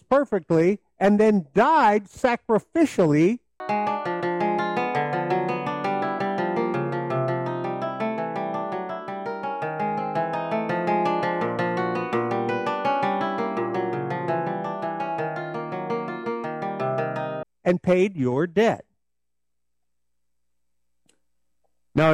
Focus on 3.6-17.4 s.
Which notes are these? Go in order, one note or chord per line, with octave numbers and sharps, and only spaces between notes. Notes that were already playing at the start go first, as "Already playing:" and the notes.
Already playing: D#4 F#4
G#3
D4
F3
F3
G#3
F4
B3
D3
F3
F#3
B3
D4
G3
E4
G3
F3
A#3
C#3
F3
C3
F3
D#4
G3
E4
A3
E3
G3
D4
F#3
E4
G3
A#4
C#4
D#3
G#3
C4
E3
D#4
A3
F3
G#3
D4
F3
A#2
F3
F#4
B3
A#2
G3
B4
D4
C#4
G3
E4
A#3
A#2
F#3
C#3
F3
E3
G3
D4
E3
C#4
D#3
F4
A#3
F#3
A#3
F4
A#3
D#3
G3
C3
D#3
D#4